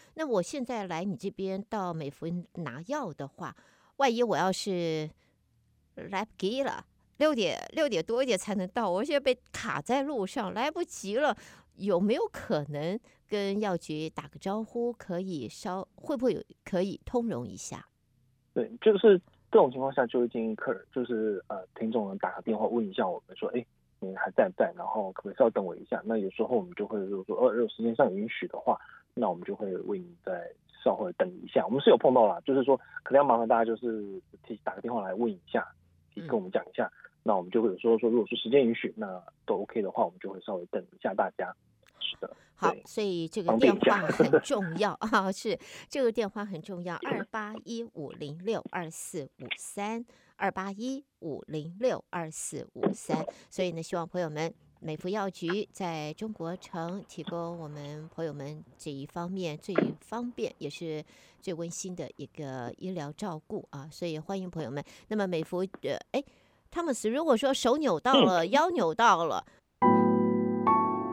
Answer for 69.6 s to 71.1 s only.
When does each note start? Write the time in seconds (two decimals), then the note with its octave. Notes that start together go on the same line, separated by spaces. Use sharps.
69.82 A2 F#3 B3 G5 B5
70.67 A5 C#6